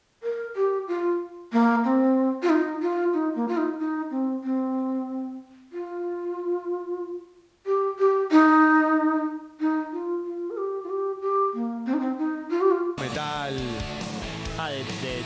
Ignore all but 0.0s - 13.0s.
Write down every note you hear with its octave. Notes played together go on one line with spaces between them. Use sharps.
A#4
G4
F4
A#3
C4
F4
D#4
F4
D#4
A#3
F4
D#4
D#4
C4
C4
F4
G4
G4
D#4
D#4
F4
F4
A#4
G4
F4
G4
G4
A#3
C4
D#4
C4
D#4
F4
G4
F4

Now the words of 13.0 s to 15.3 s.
metal, Ah, de, de